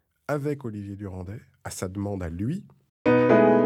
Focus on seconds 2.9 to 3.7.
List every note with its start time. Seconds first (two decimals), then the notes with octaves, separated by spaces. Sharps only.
3.06 B2 B3 D#4
3.29 G#3 A3 B3 E4 G#4